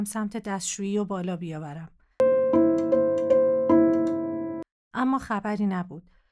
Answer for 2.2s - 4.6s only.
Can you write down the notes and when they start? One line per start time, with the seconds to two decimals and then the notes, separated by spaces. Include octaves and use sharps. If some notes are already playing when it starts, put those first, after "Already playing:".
Already playing: C5
2.53 E4
2.92 C5
3.30 C5
3.69 E4